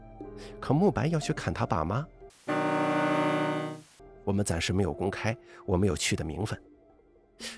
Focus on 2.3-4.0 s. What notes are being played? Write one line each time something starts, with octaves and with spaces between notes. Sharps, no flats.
B2 D#3 F#3 D4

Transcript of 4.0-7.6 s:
我们暂时没有公开我没有去的名分。